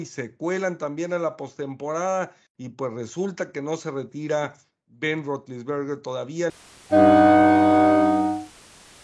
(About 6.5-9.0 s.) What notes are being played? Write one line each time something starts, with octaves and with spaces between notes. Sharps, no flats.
G2 D#4 F#5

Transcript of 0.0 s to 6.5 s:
y se cuelan también a la postemporada y pues resulta que no se retira Ben Roethlisberger, todavía